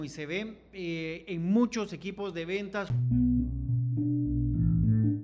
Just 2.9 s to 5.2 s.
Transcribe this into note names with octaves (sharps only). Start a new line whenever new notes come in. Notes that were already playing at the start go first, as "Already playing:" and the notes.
Already playing: B2
B1 B3
B2 C#4
B2
B2 D4
B1
A1
A2
D4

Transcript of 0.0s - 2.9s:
y se ve eh, en muchos equipos de ventas